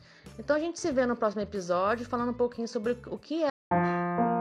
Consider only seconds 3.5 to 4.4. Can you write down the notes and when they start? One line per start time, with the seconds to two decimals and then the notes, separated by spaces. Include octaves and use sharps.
3.71 F3
4.18 A#3